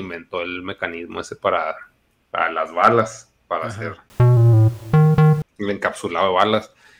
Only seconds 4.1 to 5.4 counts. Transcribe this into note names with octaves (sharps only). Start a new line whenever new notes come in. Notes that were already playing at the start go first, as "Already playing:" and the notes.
B2
A#2
A2
D#3
D#3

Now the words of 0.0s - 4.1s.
inventó el mecanismo ese para, para las balas, para hacer